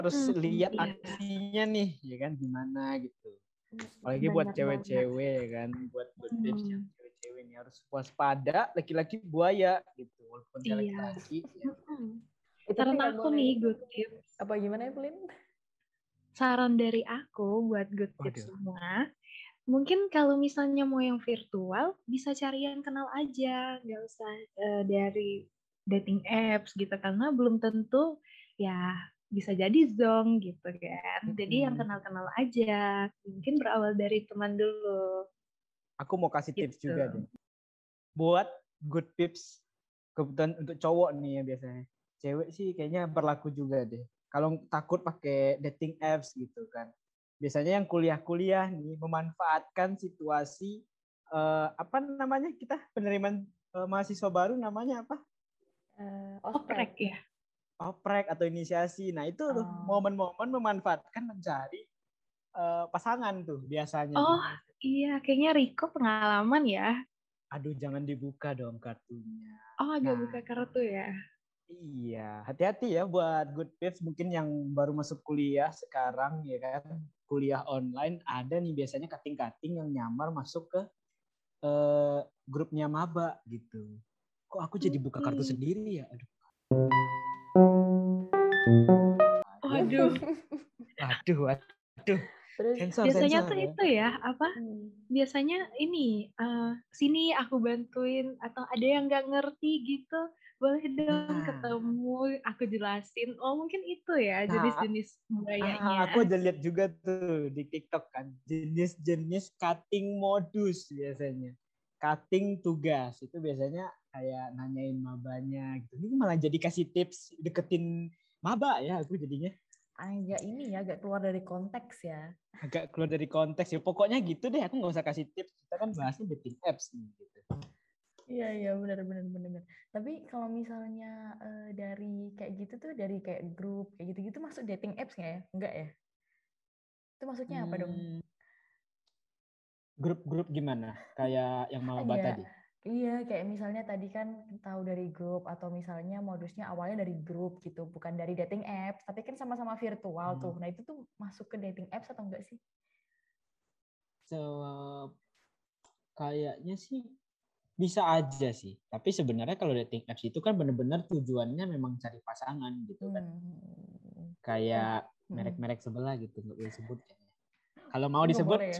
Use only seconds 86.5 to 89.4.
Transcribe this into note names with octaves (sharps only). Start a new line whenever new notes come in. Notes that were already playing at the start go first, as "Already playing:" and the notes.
C3
B5
F#3
G4
A6
A#2
F#3
D#5